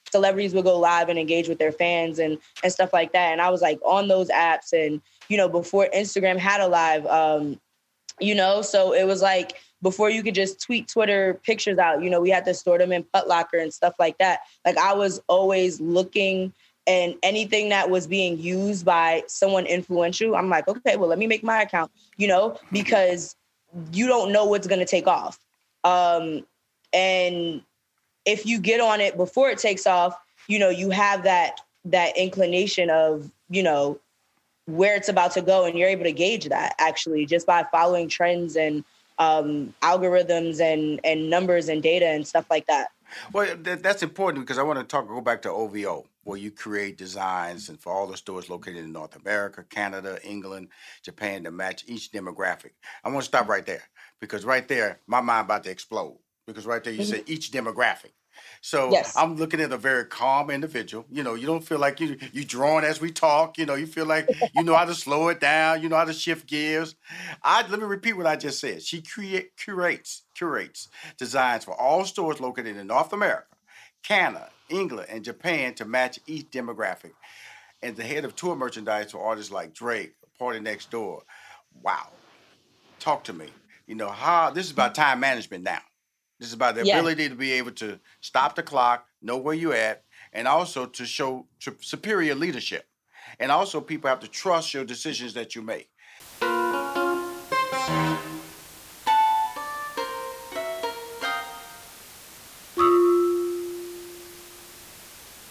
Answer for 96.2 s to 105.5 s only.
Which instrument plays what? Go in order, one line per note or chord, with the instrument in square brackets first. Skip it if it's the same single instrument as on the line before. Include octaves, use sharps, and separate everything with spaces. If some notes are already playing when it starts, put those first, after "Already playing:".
[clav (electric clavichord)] A#3 F4 A#4 B4
C#4
C#4 F4
[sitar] C5
C4
D#2
[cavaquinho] F#5 A5 B5
D5
A#4 C5
F#4 E5
A#4
A#4 F5 G5 D#6
[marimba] F4 C#6 D#6 E6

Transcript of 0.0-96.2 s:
celebrities would go live and engage with their fans and and stuff like that. And i was like on those apps and you know before instagram had a live um you know so it was like before you could just tweet twitter pictures out you know we had to store them in Putlocker and stuff like that. Like i was always looking and anything that was being used by someone influential, I'm like, okay, well, let me make my account, you know, because you don't know what's going to take off. Um, and if you get on it before it takes off, you know, you have that that inclination of, you know, where it's about to go, and you're able to gauge that actually just by following trends and um, algorithms and and numbers and data and stuff like that. Well, that's important because I want to talk. Go back to OVO where you create designs and for all the stores located in North America, Canada, England, Japan to match each demographic. I want to stop right there because right there, my mind about to explode because right there you mm-hmm. say each demographic. So yes. I'm looking at a very calm individual. You know, you don't feel like you you drawing as we talk. You know, you feel like you know how to slow it down. You know how to shift gears. I let me repeat what I just said. She create curates curates designs for all stores located in North America, Canada, England, and Japan to match each demographic. And the head of tour merchandise for artists like Drake, Party Next Door. Wow. Talk to me. You know, how this is about mm-hmm. time management now. This is about the Yes. ability to be able to stop the clock, know where you're at, and also to show su- superior leadership. And also, people have to trust your decisions that you make.